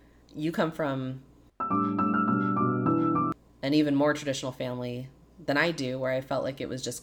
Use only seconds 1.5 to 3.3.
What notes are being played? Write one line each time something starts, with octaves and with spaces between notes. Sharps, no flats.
E6
A2 G3 D4 D6
A2 G3 D4 E6
F6
B2 G3 D4 E6
B2 G3 D4 D6
E3 B3 D4 E6
E3 B3 D6